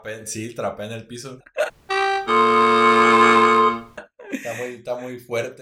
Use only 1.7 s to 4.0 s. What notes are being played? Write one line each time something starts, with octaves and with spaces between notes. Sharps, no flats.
G4
A#2 A4 C6 D#6